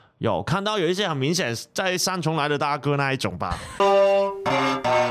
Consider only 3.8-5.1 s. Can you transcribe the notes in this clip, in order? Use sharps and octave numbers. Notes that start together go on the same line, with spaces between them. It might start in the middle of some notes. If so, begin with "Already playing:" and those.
Already playing: G3
A#2
C3
A#2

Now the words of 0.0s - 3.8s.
有看到有一些很明显在三重来的大哥那一种吧，